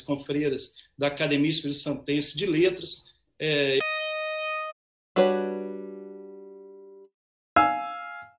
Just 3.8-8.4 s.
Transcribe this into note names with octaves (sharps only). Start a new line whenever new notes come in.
D#5
G3 D4 F#4 B4 C#5
F5 G#5 E6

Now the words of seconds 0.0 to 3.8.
e confreiras da Academia Espírito Santense de Letras, é,